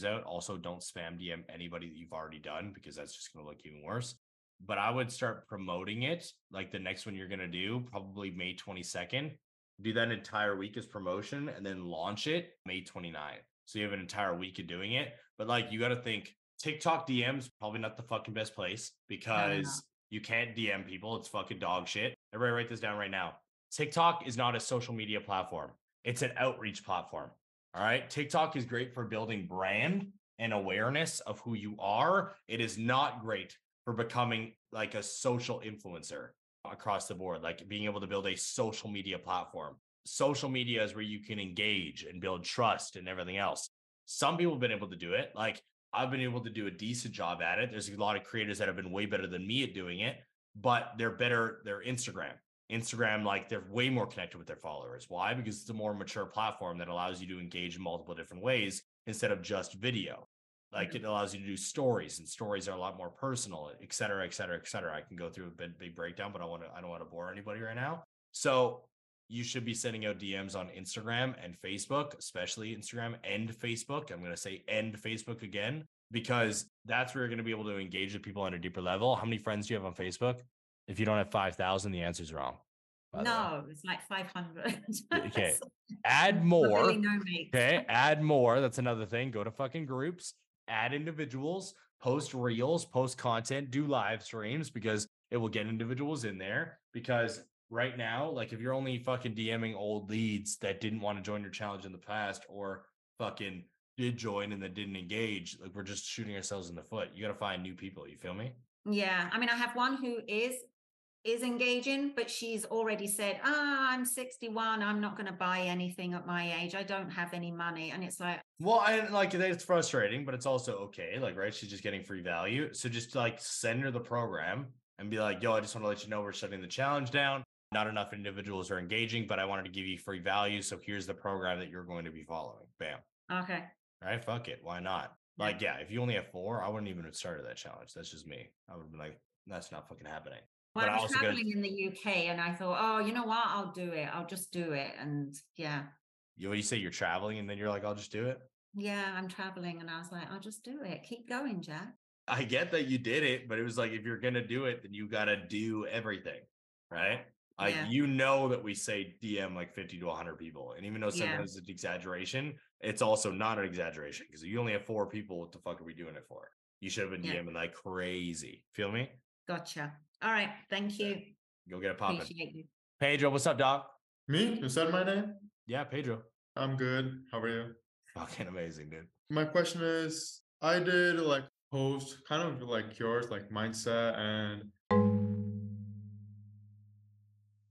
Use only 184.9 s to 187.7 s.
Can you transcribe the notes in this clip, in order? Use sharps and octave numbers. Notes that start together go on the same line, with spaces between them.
G#2 G3 G#3 G#4 B4 C6